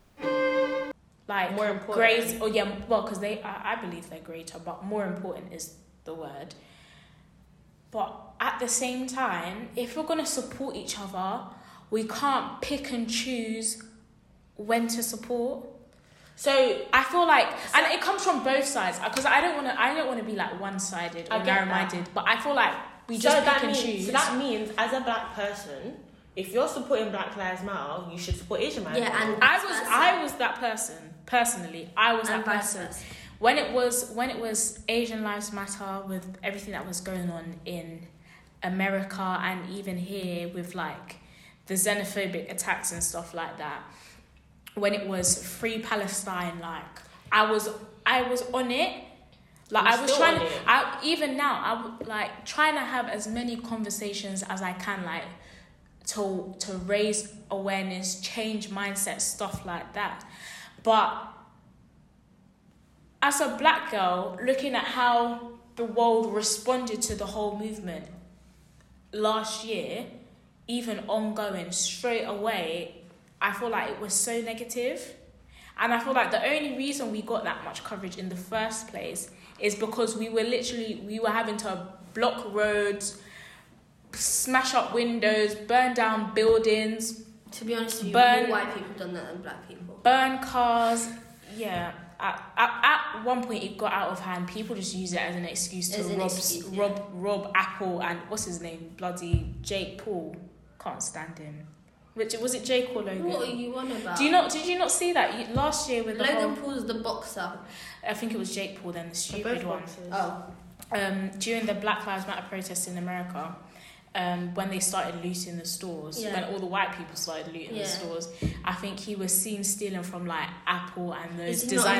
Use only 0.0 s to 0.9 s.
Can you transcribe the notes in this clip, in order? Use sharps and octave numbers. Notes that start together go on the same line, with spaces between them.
D4 C5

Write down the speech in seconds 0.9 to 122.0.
like More important. great or yeah well because they I, I believe they're greater but more important is the word but at the same time if we're going to support each other we can't pick and choose when to support so I feel like, and it comes from both sides uh, because I don't want to. I don't want to be like one-sided or narrow-minded. But I feel like we so just pick that and means, choose. So that means, as a black person, if you're supporting Black Lives Matter, you should support Asian Lives Yeah, Matter. and- I was. versa. I was that person personally. I was And that person versa. when it was when it was Asian Lives Matter with everything that was going on in America and even here with like the xenophobic attacks and stuff like that. When it was Free Palestine, like I was, I was on it. Like You're I was trying to. I even now I'm like trying to have as many conversations as I can, like to to raise awareness, change mindset, stuff like that. But as a black girl, looking at how the world responded to the whole movement last year, even ongoing straight away, I feel like it was so negative. And I feel like the only reason we got that much coverage in the first place is because we were literally we were having to block roads, smash up windows, burn down buildings, To be honest with you, Burn- more white people done that than black people. burn cars. Yeah, at, at, at one point it got out of hand. People just use it as an excuse to rob, excuse, yeah. rob, rob Apple and what's his name? Bloody Jake Paul. Can't stand him. Which was it? Jake or Logan? What are you on about? Do you not? Did you not see that You- last year with the Logan whole? Paul's the boxer. I think it was Jake Paul then the stupid both one. boxers. Oh, Um, during the Black Lives Matter protests in America, um, when they started looting the stores, Yeah. when all the white people started looting Yeah. the stores, I think he was seen stealing from like Apple and those Is he not a